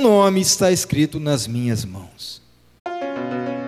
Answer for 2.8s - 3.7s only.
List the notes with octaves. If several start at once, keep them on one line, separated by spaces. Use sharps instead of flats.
F4
C#4
B2
B2
C#4